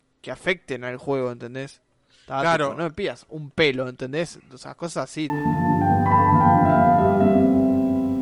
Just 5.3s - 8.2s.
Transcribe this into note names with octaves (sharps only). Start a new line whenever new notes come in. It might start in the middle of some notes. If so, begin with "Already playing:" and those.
Already playing: D3 A5
F3
A5
G2
G5
B3
B5
D3 A5
F3 F5
G5
G2
E5
F5
B3
G3 E5
C4 E5